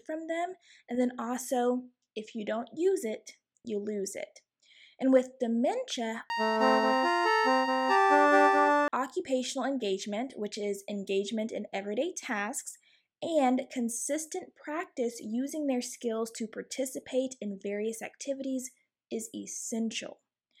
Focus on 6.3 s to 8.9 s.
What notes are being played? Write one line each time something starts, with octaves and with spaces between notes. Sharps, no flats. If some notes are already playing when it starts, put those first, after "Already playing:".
Already playing: A#5
A3
C4 A#5
C4
F4
A4
C4
C4
G4 A5
D4
G4
D4